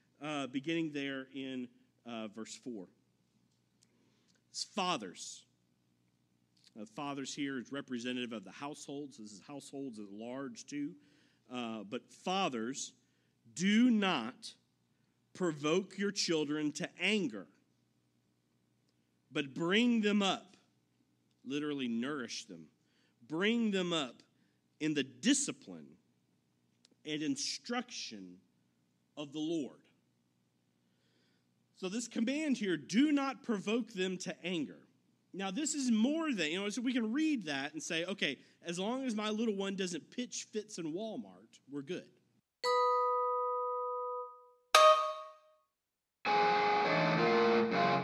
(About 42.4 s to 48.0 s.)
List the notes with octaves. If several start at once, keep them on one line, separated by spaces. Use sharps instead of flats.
B4 B5 D#6
D#5 C#6
G#4 B4 C5 G#5
E3 A3 D4 D#4 C#5
A2 F4 A#4
F#2 C#3 F4